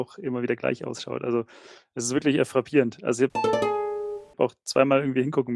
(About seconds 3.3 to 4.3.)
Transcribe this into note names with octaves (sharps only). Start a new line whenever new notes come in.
A5
A4
D5
G#4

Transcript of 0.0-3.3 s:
auch immer wieder gleich ausschaut. Also es ist wirklich frappierend. Also ich